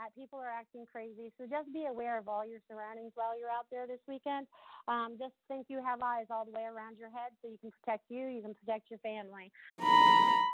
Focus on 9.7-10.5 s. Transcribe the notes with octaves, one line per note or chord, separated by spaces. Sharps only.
A#5 B5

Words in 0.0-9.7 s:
Uh, people are acting crazy. So just be aware of all your surroundings while you're out there this weekend. Um, just think you have eyes all the way around your head, so you can protect you, you can protect your family.